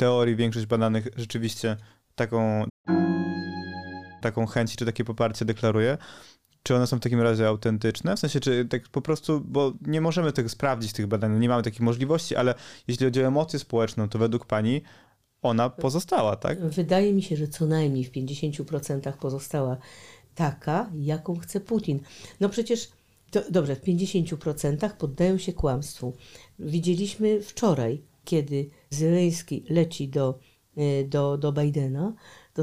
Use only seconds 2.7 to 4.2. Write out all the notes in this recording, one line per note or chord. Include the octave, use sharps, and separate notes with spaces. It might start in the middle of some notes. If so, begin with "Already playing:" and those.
F#2 F3 E4 F4 G#5